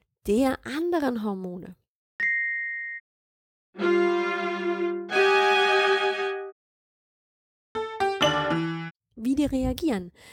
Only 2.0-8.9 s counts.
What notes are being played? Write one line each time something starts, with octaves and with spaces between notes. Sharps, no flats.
A#6 C7
G3 F4
G4 D#5 F#5 G#5
A4
G4
D#2 D3 D5 F#7
E3